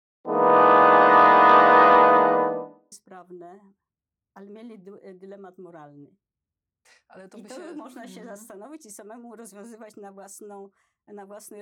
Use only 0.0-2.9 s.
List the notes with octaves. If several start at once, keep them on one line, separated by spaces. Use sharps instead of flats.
E3 G#3 A#3 B3 D4 D#4